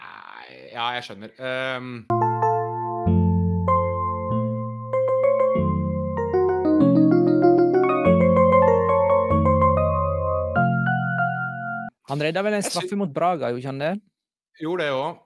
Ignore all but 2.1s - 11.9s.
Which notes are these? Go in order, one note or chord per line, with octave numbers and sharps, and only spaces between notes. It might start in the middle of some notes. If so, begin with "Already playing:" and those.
Already playing: A#2 A3 F4 F5 C6
A4 A5
A4 A5
F#2 F3 A3
C5 C6
A#2 A3
C5 C6
C5 C6
C#5 C#6
C5 C6
F2 D#3 F#3 A3
A#4 A#5
F#4 F#5
F#4 F#5
D#4 D#5
C3 F3 A3 C#4 C#5
D#4 D#5
F4 F5
D#4 D#5
F4 F5
F4 F5
F#4 F#5
C#6
D#5 D#6
F#2 F3 A3 C#5 C#6
C5 C6
C5 C6
C5 C6
A5
A#4 A#5
C#5 C#6
C#5 C#6
F2 D#3 A3 C#5 C#6
C5 C6
C5 C6
D#5 D#6
C3 F3 A3 F5 F6
F#5 F#6
F5 F6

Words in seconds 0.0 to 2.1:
Nei, ja, jeg skjønner. Um,